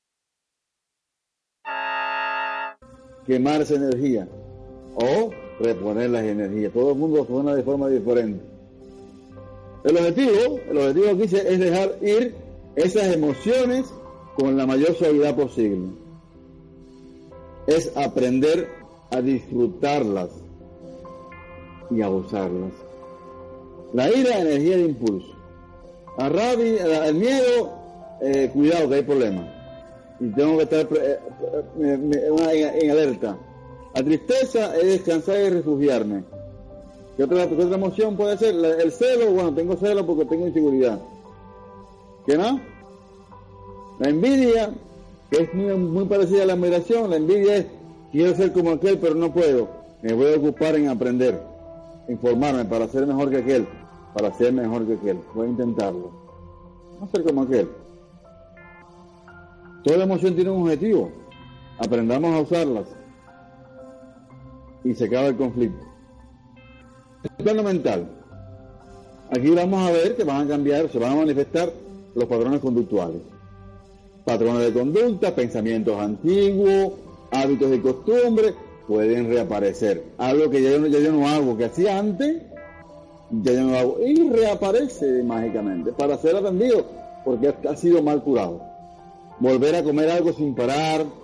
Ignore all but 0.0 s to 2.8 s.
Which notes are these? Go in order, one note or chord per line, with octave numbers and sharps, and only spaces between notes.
G#3 C#4 E5 A5 A#5 D#6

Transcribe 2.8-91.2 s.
quemar esa energía o reponer las energías. Todo el mundo funciona de forma diferente. El objetivo, el objetivo aquí es dejar ir esas emociones con la mayor suavidad posible es aprender a disfrutarlas y a usarlas. La ira, energía de impulso. A rabia, el miedo, eh, cuidado que hay problemas. Y tengo que estar eh, eh, en, alerta. La tristeza es descansar y refugiarme. ¿Qué otra, otra emoción puede ser? El celo, bueno, tengo celo porque tengo inseguridad. ¿Qué no? La envidia, que es muy, parecida a la admiración. La envidia es, quiero ser como aquel, pero no puedo. Me voy a ocupar en aprender, informarme para ser mejor que aquel, para ser mejor que aquel. Voy a intentarlo. No ser como aquel. Toda emoción tiene un objetivo. Aprendamos a usarlas. Y se acaba el conflicto. El plano mental. Aquí vamos a ver que van a cambiar, se van a manifestar los patrones conductuales patrones de conducta, pensamientos antiguos, hábitos y costumbres, pueden reaparecer. Algo que ya yo, yo no hago, que hacía antes, no hago. Y reaparece mágicamente para ser atendido, porque ha sido mal curado. Volver a comer algo sin parar,